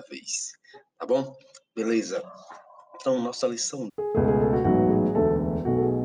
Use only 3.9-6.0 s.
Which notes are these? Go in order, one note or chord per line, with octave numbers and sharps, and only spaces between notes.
G#4
C#2 B2 A3 G#4
G#4
A4
F#4
A1 G#2 F#3 B3 F#4
G#4
E1 D2 D3 A3 A4
B1 B2 A3 F#4
A4
G#4